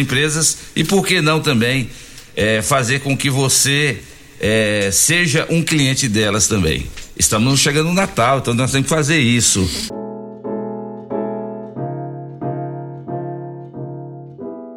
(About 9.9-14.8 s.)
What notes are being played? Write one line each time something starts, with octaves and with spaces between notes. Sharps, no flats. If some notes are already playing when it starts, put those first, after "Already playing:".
Already playing: B2 G#3 C#4 E4 A4
B2 G#3 C#4 E4 A4
B2 G#3 C#4 E4 A4
C#3 F3 A#3 D#4
C#3 F3 A#3 D#4
C#3 F3 A#3 D#4
C#3 F3 A#3 D#4
G3 B3 E4 G#4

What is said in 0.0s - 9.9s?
empresas e por que não também eh, fazer com que você eh, seja um cliente delas também. Estamos chegando no Natal, então nós temos que fazer isso.